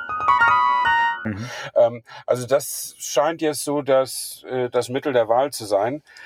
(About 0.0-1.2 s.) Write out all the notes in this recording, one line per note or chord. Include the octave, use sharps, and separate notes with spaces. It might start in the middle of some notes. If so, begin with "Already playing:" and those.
Already playing: F6 F#6
D#6
D#6
B5 C#6
A#5 F6
B5 D#6
A#5 F#6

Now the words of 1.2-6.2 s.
Mhm. Ähm, also das scheint jetzt so das, äh, das Mittel der Wahl zu sein.